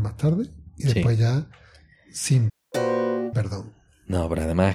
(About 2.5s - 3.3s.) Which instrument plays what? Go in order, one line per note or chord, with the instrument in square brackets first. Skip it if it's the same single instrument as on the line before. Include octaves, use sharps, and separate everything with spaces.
[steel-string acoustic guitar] A#2 F#4 G4 [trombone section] B4 C5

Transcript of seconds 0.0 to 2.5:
más tarde. Y Sí. después ya sin